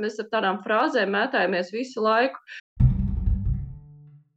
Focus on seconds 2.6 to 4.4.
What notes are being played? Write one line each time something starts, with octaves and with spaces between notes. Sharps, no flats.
B2
G2
F#2
E2
F#2
G2
C#3
D3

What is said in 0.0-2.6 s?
mēs ar tādām frāzēm mētājamies visu laiku.